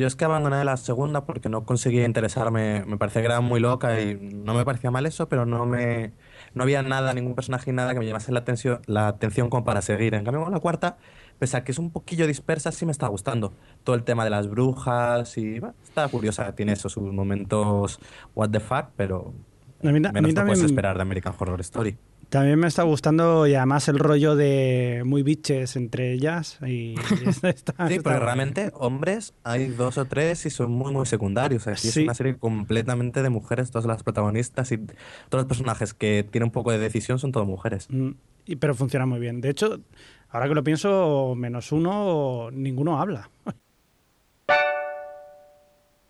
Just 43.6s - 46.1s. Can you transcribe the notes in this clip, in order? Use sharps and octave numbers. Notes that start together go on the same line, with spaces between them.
D5 F#5 A5